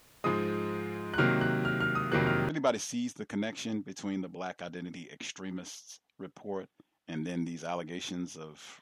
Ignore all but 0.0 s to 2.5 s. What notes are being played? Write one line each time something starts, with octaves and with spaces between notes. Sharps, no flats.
G#2 F3 G#3 D#6
F#6
C3 D#3 F#3 A#3 F6
F#6
F6
F6
D#6
F2 C3 D#3 F#3 A#3 F#6
F6